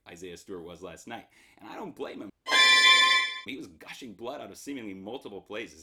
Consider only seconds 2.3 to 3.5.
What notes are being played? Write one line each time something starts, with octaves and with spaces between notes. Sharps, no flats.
C6 A6 B6 D7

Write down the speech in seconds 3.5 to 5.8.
He was gushing blood out of seemingly multiple places.